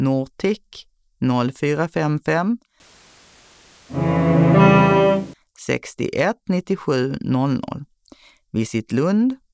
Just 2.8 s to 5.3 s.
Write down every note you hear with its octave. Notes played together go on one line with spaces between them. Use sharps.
F2 C#3 E3
G3